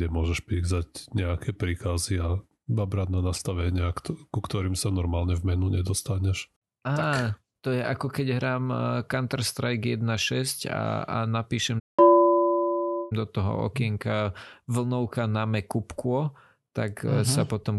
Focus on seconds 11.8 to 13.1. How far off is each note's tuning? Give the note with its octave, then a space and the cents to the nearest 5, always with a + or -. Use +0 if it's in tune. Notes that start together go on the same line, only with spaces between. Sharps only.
F4 -10 D5 -30 B5 +30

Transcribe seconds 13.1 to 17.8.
do toho okienka vlnovka name Kupko, tak uh Mhm. sa potom